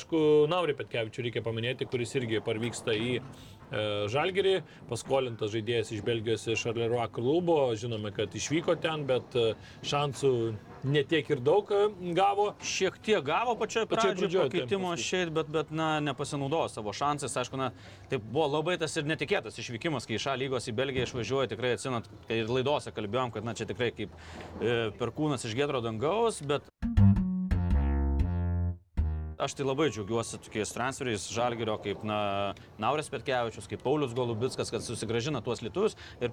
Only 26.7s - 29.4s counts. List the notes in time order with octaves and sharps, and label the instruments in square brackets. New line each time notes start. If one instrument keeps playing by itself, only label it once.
[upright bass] A#3
G2
F#3
F2
C#2
F2
D#2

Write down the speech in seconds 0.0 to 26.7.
aišku, Naurį Petkevičių reikia paminėti, kuris irgi parvyksta į e, Žalgirį, paskolintas žaidėjas iš Belgijos iš Arleroa klubo, žinome, kad išvyko ten, bet e, šansų netiek ir daug e, gavo. Šiek tiek gavo pačioje pradžioje pakeitimo šiaip, bet, bet na, nepasinaudojo savo šansais. Aišku, na, tai buvo labai tas ir netikėtas išvykimas, kai iš A lygos į Belgiją išvažiuoja, tikrai atsinat, kai ir laidose kalbėjom, kad na, čia tikrai kaip e, perkūnas iš gedro dangaus, bet